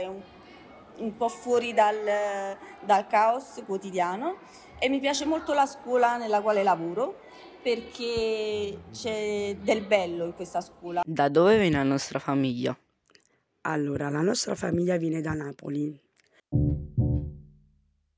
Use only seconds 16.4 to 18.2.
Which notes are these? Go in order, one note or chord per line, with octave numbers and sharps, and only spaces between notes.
E1 D2 D3
E1 D2 D3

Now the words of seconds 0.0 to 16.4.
un, un po' fuori dal, dal caos quotidiano e mi piace molto la scuola nella quale lavoro perché c'è del bello in questa scuola. Da dove viene la nostra famiglia? Allora, la nostra famiglia viene da Napoli,